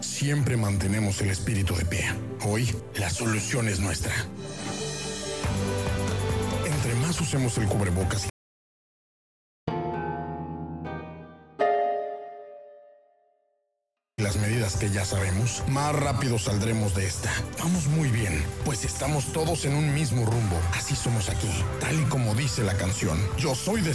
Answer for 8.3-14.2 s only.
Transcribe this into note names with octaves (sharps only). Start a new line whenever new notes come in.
E2 D#3 F3 A#3 A4
C#3
B3 D#4 G4
G#4 D5 D#5 F5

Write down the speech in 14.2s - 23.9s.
y las medidas que ya sabemos, más rápido saldremos de esta. Vamos muy bien, pues estamos todos en un mismo rumbo. Así somos aquí, tal y como dice la canción. Yo soy de